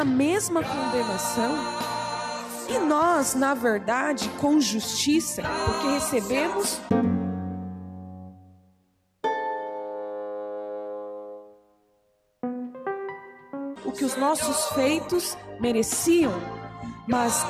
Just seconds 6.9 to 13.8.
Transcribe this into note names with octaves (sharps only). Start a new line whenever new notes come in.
A#3 C4 D#4 A4 A#4
F#2
G#2 A4
B3
C5
G4
B5
C#4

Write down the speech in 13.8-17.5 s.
o que os nossos feitos mereciam, mas